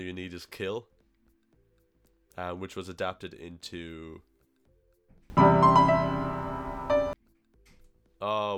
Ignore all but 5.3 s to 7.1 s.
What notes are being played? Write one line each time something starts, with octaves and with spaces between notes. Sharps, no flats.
E2 C3 G3 B5
C6
B5
E5
D5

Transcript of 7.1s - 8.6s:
Oh,